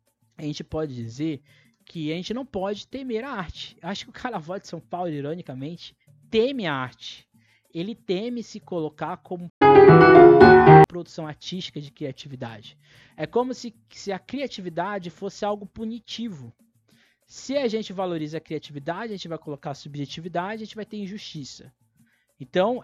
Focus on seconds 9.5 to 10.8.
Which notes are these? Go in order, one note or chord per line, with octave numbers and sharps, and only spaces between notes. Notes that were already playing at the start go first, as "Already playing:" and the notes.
C#3 G#4
G4
E3 F#4
F#4
C#3 F4
D#2 F#4
D#3 G4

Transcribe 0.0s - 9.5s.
a gente pode dizer que a gente não pode temer a arte. Acho que o Carnaval de São Paulo, ironicamente, teme a arte. Ele teme se colocar como